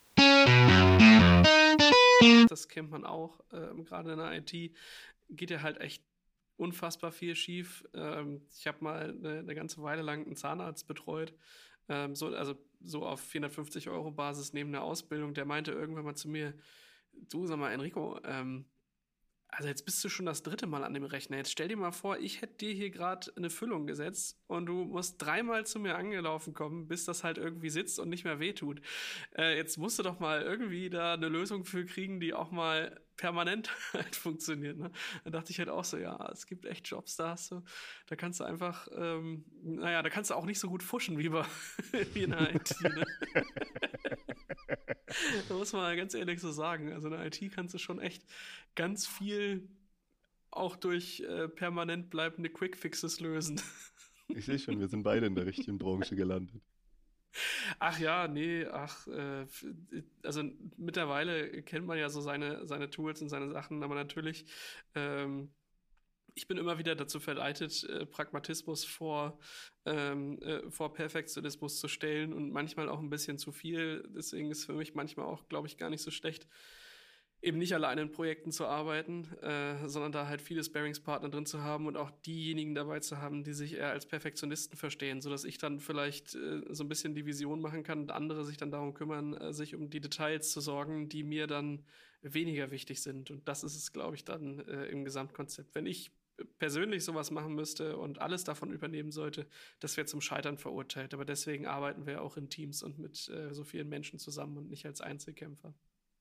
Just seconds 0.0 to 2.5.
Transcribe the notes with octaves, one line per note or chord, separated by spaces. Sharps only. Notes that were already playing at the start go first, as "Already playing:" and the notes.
C#4
B2
F#2
A2
F2
D#4
D4
B4
A#3